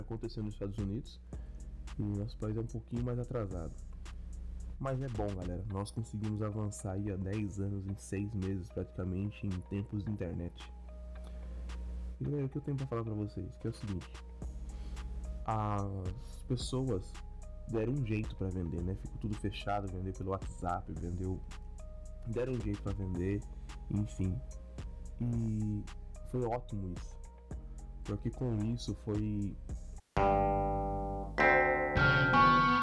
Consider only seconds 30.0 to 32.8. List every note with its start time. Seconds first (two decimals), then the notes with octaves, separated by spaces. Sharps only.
30.17 G#1 G2
31.38 D2 C4 B6
31.97 E1 E2 C#3 A5 F6 G6
32.33 F#1 D#3 E3 B3 G#5 C#6